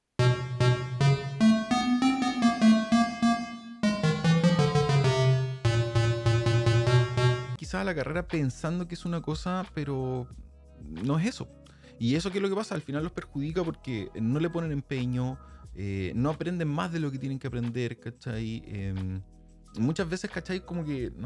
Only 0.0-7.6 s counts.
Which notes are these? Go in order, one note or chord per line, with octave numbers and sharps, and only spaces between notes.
B2
B2
C#3
A3
B3
C4
B3
A#3
A3
A#3
A#3
G#3
D#3
E3
F3
D3
D3
C#3
C3
A#2
A#2
A#2
A#2
A#2
B2
B2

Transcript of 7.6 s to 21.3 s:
quizás a la carrera pensando que es una cosa, pero no es eso. Y eso que es lo que pasa, al final los perjudica porque no le ponen empeño, eh, no aprenden más de lo que tienen que aprender, ¿cachai? Em, muchas veces, ¿cachai? Como que, no